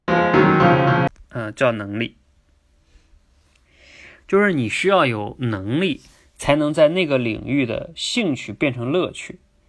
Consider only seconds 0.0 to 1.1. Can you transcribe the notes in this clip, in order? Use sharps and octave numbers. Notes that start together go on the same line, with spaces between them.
F3 G#3
D#3 F#3
C#3 F3
C#3 F3